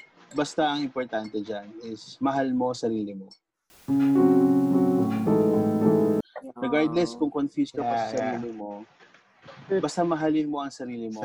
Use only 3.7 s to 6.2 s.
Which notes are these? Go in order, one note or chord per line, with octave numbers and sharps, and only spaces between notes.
C#3
F#3 C4 F#4
C#3
F#3 C4 F#4
A2
E3 G#3 D#4 A4
A2
E3 G#3 D#4 A4